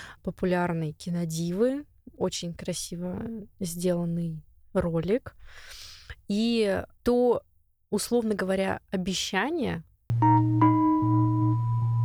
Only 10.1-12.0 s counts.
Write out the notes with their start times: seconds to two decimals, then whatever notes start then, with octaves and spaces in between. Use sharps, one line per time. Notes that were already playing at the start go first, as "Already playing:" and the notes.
Already playing: A#2
10.22 D#4 A#5
10.62 D#4 B5
11.02 A#2
11.42 A#2
11.82 A#2